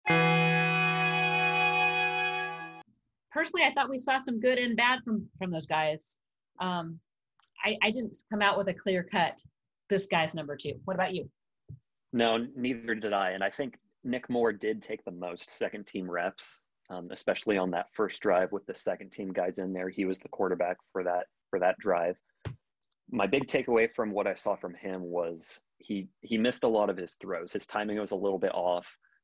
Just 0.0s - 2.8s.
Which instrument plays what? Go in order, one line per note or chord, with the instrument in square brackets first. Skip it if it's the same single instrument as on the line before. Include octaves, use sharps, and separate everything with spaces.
[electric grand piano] E3 C7 [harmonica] F#4 G#5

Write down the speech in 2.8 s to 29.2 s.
personally, I thought we saw some good and bad from from those guys. Um, I, I didn't come out with a clear cut. This guy's number two. What about you? No, neither did I. And I think Nick Moore did take the most second team reps, um, especially on that first drive with the second team guys in there. He was the quarterback for that for that drive. My big takeaway from what I saw from him was he he missed a lot of his throws. His timing was a little bit off,